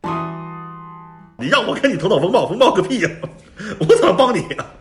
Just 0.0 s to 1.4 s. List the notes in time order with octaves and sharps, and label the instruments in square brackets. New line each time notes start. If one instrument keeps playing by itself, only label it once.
[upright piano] E3 D#6 [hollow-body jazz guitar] G3 F#4 E5 [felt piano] A5 C6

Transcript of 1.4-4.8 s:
你让我看你头脑风暴，风暴个屁呀！我怎么帮你啊？